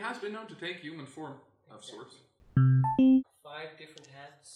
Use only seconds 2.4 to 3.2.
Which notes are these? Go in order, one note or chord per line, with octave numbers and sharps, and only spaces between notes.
C3
A5
C4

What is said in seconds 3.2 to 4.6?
five different hats.